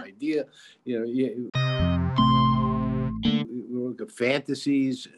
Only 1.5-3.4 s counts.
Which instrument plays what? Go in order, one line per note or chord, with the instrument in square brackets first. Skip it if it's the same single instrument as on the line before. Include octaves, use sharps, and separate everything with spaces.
[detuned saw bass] C3 [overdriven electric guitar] D#5
[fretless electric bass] F2 F3
[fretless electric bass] A1 A3 C4 [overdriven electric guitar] C6
[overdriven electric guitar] D3 [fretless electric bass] A3 A#3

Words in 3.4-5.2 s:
you look at fantasies.